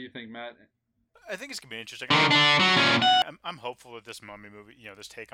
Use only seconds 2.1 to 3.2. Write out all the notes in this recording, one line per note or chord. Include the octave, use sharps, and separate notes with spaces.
D3 D#3
D3 D4
F#3
A#2 C#4
F#5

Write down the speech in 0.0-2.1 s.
you think, Matt? I think it's gonna be interesting.